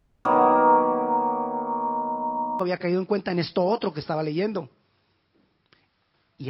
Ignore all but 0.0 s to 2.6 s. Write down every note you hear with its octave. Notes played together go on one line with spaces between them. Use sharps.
D#3 F#3 A#3 B3